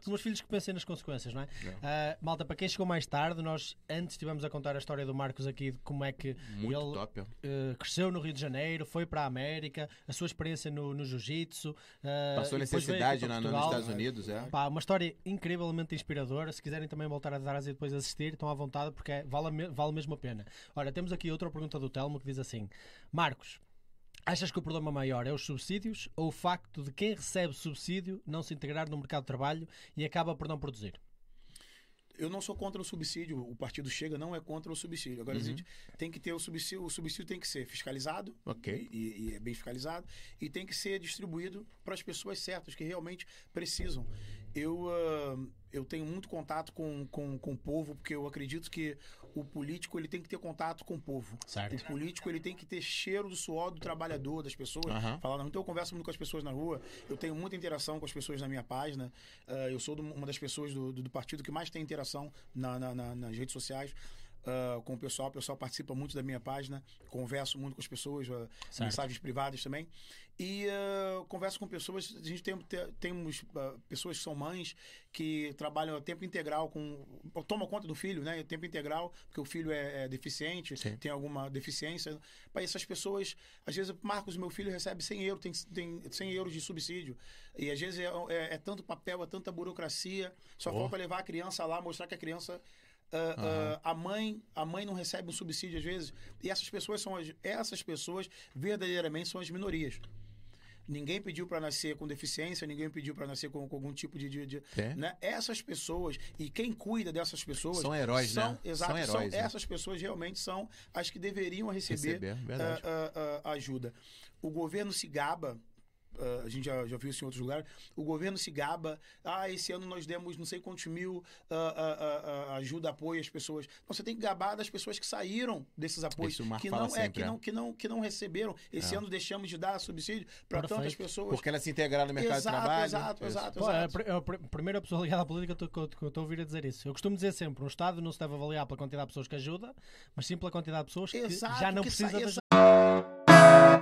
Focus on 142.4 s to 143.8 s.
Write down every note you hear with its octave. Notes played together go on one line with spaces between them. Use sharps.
F#2
E2 C#3 E4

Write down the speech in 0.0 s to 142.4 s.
os meus filhos que pensem nas consequências, não é? Ah, malta, para quem chegou mais tarde, nós antes estivemos a contar a história do Marcos aqui de como é que Muito ele top, eh, cresceu no Rio de Janeiro, foi para a América, a sua experiência no, no Jiu-Jitsu. ah, Passou necessidade na- nos Portugal. Estados Unidos, é. Pá, uma história incrivelmente inspiradora. Se quiserem também voltar a Ásia e depois assistir, estão à vontade porque é- vale, vale mesmo a pena. Ora, temos aqui outra pergunta do Telmo que diz assim: Marcos, achas que o problema maior é os subsídios ou o facto de quem recebe subsídio não se integrar no mercado de trabalho e acaba por não produzir? Eu não sou contra o subsídio, o partido chega não é contra o subsídio. Agora, a gente tem que ter o subsídio, o subsídio tem que ser fiscalizado, Ok. e, e é bem fiscalizado, e tem que ser distribuído para as pessoas certas, que realmente precisam. Eu, ah, eu tenho muito contato com, com, com o povo, porque eu acredito que o político ele tem que ter contato com o povo. Certo. O político ele tem que ter cheiro do suor do trabalhador, das pessoas. Aham. Falar, não, então eu converso muito com as pessoas na rua, eu tenho muita interação com as pessoas na minha página. Ah, eu sou do- uma das pessoas do, do, do partido que mais tem interação na, na- na- nas redes sociais. Ah, com o pessoal, o pessoal participa muito da minha página, converso muito com as pessoas, Certo. mensagens privadas também. E ah, converso com pessoas, a gente tem, te- temos pessoas que são mães que trabalham a tempo integral com. tomam conta do filho, né? Tempo integral, porque o filho é, é deficiente, Sim. tem alguma deficiência. Para essas pessoas, às vezes, Marcos, meu filho recebe 100 euros, tem, tem 100 euros de subsídio. E às vezes é, é- é tanto papel, é tanta burocracia. Só Oh. falta levar a criança lá, mostrar que a criança. Ah, ah, a mãe a mãe não recebe um subsídio às vezes e essas pessoas são as, essas pessoas verdadeiramente são as minorias ninguém pediu para nascer com deficiência ninguém pediu para nascer com, com algum tipo de, de, de- É. né? essas pessoas e quem cuida dessas pessoas São heróis, são, né? exato, São heróis, né? essas pessoas realmente são as que deveriam receber, Receber, ah, ajuda. O governo se gaba. Ah, a gente já, já viu isso em outros lugares. O governo se gaba. Ah, esse ano nós demos não sei quantos mil ah, ah, ajuda, apoio às pessoas. Não, você tem que gabar das pessoas que saíram desses apoios. Que não é, sempre, que é. não, que não, que não receberam. Esse ano deixamos de dar subsídio para tantas pessoas. Porque ela se integrar no mercado exato, de trabalho. exato, Isso. exato, Pô, é a, exato. pr- é a pr- primeira pessoa ligada à política que eu que estou a ouvir a dizer isso. Eu costumo dizer sempre: um Estado não se deve avaliar pela quantidade de pessoas que ajuda, mas sim pela quantidade de pessoas que Exato, já não que precisa sa- de exato,